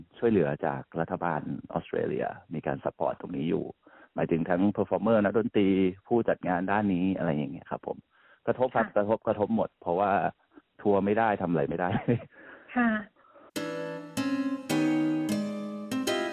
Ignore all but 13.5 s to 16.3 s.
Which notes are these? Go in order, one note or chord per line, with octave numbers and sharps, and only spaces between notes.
E3 C#4 D4
C4 C#4
D#3 B3 G4 C#5 G#5
G#3 D5
C4
E4 F4 G4 D#5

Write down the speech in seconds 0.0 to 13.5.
ช่วยเหลือจากรัฐบาล ออสเตรเลีย มีการ support ตรงนี้อยู่ หมายถึงทั้ง performer นักดนตรี ผู้จัดงานด้านนี้อะไรอย่างเงี้ยครับ ผมกระทบครับกระทบกระทบหมด เพราะว่าทัวร์ไม่ได้ทำอะไรไม่ได้ค่ะ